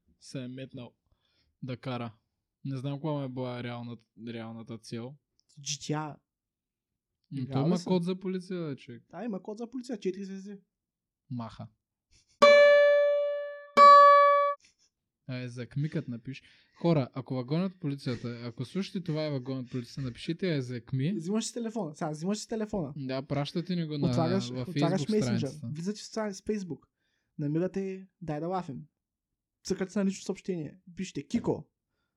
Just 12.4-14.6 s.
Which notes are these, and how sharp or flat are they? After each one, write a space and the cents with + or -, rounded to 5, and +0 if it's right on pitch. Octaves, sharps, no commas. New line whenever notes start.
D5 -25
D5 -45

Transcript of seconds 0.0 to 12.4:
се е метнал да кара. Не знам каква е била реалната, реалната цел. GTA. Играл той ли има си? код за полиция, бе, човек. Да, има код за полиция, 4 звезди. Маха.